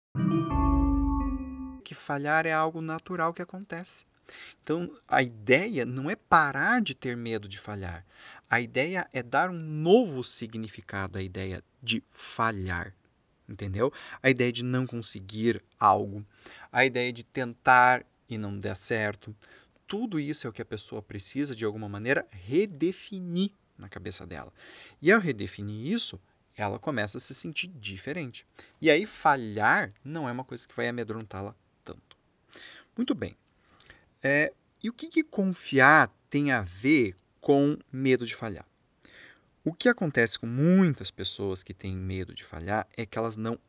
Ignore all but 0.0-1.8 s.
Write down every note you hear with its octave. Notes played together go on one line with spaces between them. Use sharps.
C3 D#3 E3 G3 D#4
E4 D6
G1 C#2 C#4 A5 C#6 D6
C4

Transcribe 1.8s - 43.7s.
que falhar é algo natural que acontece. Então, a ideia não é parar de ter medo de falhar. A ideia é dar um novo significado à ideia de falhar. Entendeu? A ideia de não conseguir algo, a ideia de tentar e não der certo. Tudo isso é o que a pessoa precisa, de alguma maneira, redefinir na cabeça dela. E ao redefinir isso, ela começa a se sentir diferente. E aí, falhar não é uma coisa que vai amedrontá-la tanto. Muito bem. É, e o que, que confiar tem a ver com medo de falhar? O que acontece com muitas pessoas que têm medo de falhar é que elas não